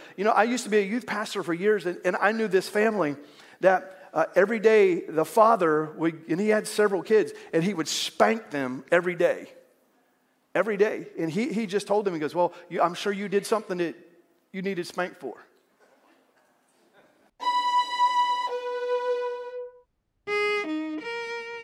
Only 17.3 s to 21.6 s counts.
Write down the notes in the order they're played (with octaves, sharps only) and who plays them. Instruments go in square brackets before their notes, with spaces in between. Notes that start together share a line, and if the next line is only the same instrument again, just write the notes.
[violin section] B5
B4
[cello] G#4
D#4
A#4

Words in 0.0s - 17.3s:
You know, I used to be a youth pastor for years, and, and I knew this family that uh, every day the father would, and he had several kids, and he would spank them every day. Every day. And he, he just told them, he goes, Well, you, I'm sure you did something that you needed spanked for.